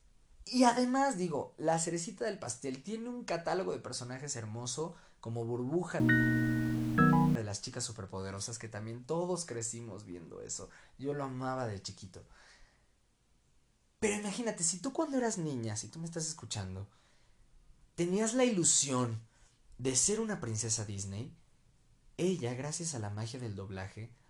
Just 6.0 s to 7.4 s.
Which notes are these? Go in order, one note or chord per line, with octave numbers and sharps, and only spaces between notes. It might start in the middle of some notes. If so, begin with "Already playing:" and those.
Already playing: B2 A#3 D#4
F#6 A#6
D#3 F#3 B3 E6 G#6
G#5 B5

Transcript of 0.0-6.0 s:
Y además, digo, la cerecita del pastel tiene un catálogo de personajes hermoso, como burbuja